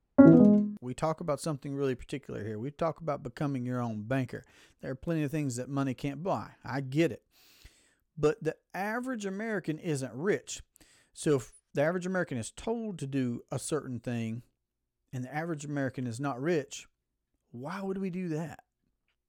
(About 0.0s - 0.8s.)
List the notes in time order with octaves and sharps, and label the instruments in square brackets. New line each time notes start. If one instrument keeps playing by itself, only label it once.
[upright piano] C#4
E3
B3
G#3